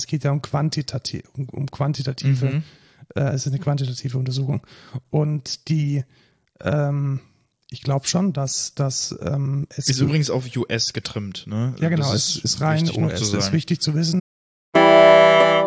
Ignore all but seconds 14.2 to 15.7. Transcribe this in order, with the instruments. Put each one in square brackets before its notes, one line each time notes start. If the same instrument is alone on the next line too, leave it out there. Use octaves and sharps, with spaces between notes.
[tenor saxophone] E3 [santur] G3 E4 D5
[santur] D5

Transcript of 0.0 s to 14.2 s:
es geht ja um quantitativ, um, um quantitative, Mhm. äh, es ist eine quantitative Untersuchung. Und die, ähm, ich glaube schon, dass, dass ähm, es Ist übrigens auf US getrimmt, ne? ja, genau, Das es ist rein US. Es ist wichtig zu wissen,